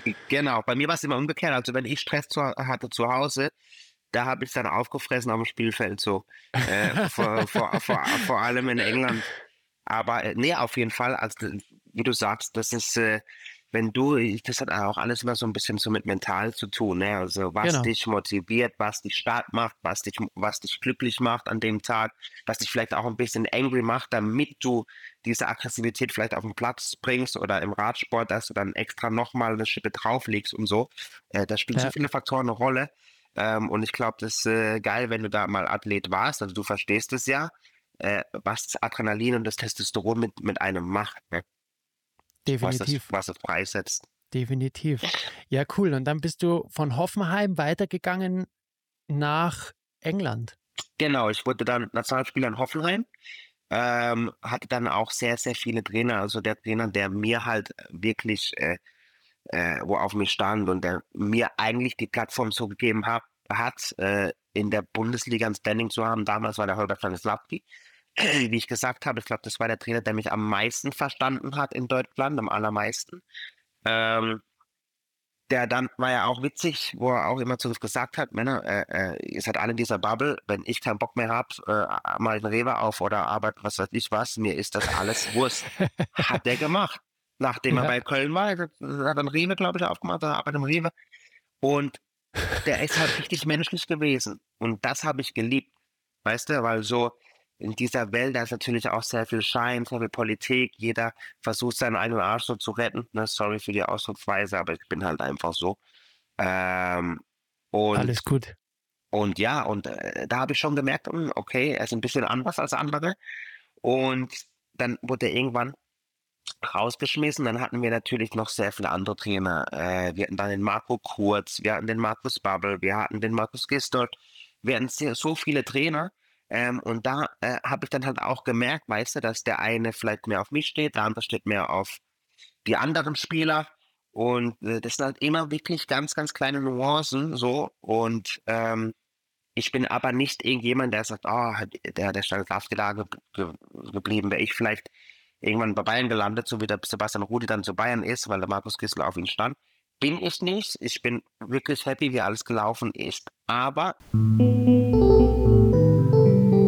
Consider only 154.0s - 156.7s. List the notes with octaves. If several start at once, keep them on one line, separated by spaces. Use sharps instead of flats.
A2
B3
B3
B1 A4
G4
A4
B3
A2
D#3 B4
C3
A4
G3
G3 G4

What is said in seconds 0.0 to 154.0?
Genau, bei mir war es immer umgekehrt. Also wenn ich Stress zu, hatte zu Hause, da habe ich dann aufgefressen auf dem Spielfeld so. Äh, vor, vor, vor, vor allem in England. Aber äh, nee, auf jeden Fall, also wie du sagst, das ist äh, wenn du, das hat auch alles immer so ein bisschen so mit mental zu tun, ne? Also was genau. dich motiviert, was dich stark macht, was dich, was dich glücklich macht an dem Tag, was dich vielleicht auch ein bisschen angry macht, damit du diese Aggressivität vielleicht auf den Platz bringst oder im Radsport, dass du dann extra nochmal eine Schippe drauflegst und so. Äh, da spielen ja. so viele Faktoren eine Rolle. Ähm, und ich glaube, das ist äh, geil, wenn du da mal Athlet warst, also du verstehst es ja, äh, was das Adrenalin und das Testosteron mit, mit einem macht. Ne? Definitiv. Was es, was es freisetzt. Definitiv. Ja, cool. Und dann bist du von Hoffenheim weitergegangen nach England. Genau, ich wurde dann Nationalspieler in Hoffenheim. Ähm, hatte dann auch sehr, sehr viele Trainer. Also der Trainer, der mir halt wirklich, äh, äh, wo auf mich stand und der mir eigentlich die Plattform so gegeben hat, hat äh, in der Bundesliga ein Standing zu haben. Damals war der Holger Stanislavski. Wie ich gesagt habe, ich glaube, das war der Trainer, der mich am meisten verstanden hat in Deutschland, am allermeisten. Ähm, der dann war ja auch witzig, wo er auch immer zu uns gesagt hat, Männer, äh, äh, ihr seid alle in dieser Bubble, wenn ich keinen Bock mehr hab, äh, mal ein Rewe auf oder Arbeit, was weiß ich was, mir ist das alles Wurst. hat der gemacht. Nachdem ja. er bei Köln war, hat er ein Rewe, glaube ich, aufgemacht, er arbeitet im Rewe. Und der ist halt richtig menschlich gewesen. Und das habe ich geliebt. Weißt du, weil so, in dieser Welt, da ist natürlich auch sehr viel Schein, sehr viel Politik. Jeder versucht seinen eigenen Arsch so zu retten. Ne? Sorry für die Ausdrucksweise, aber ich bin halt einfach so. Ähm, und, Alles gut. Und ja, und äh, da habe ich schon gemerkt, hm, okay, er ist ein bisschen anders als andere. Und dann wurde er irgendwann rausgeschmissen. Dann hatten wir natürlich noch sehr viele andere Trainer. Äh, wir hatten dann den Marco Kurz, wir hatten den Markus Bubble, wir hatten den Markus Gistert. Wir hatten sehr, so viele Trainer. Ähm, und da äh, habe ich dann halt auch gemerkt, weißt du, dass der eine vielleicht mehr auf mich steht, der andere steht mehr auf die anderen Spieler. Und äh, das sind halt immer wirklich ganz, ganz kleine Nuancen so. Und ähm, ich bin aber nicht irgendjemand, der sagt, oh, der, der Stanislavski da ge ge geblieben, wäre ich vielleicht irgendwann bei Bayern gelandet, so wie der Sebastian Rudi dann zu Bayern ist, weil der Markus Kissel auf ihn stand. Bin ich nicht. Ich bin wirklich happy, wie alles gelaufen ist. Aber